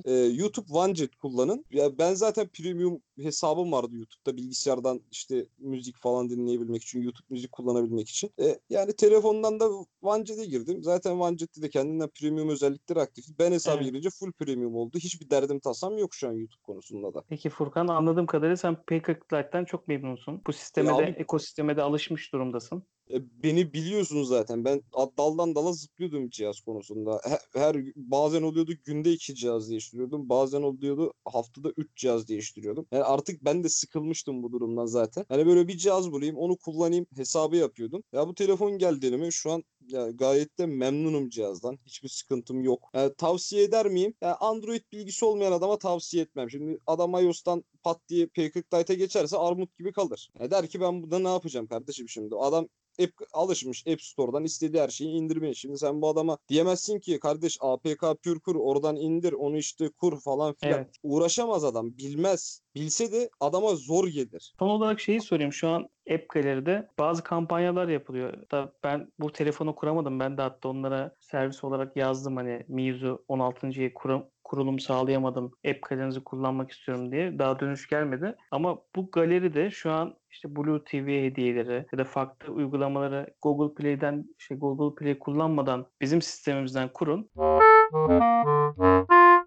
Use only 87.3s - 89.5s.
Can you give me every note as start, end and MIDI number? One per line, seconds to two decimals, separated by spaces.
87.37 87.56 39
87.60 87.81 69
87.93 88.07 51
88.07 88.17 41
88.20 88.40 58
88.44 88.66 50
88.79 88.98 42
89.11 89.35 65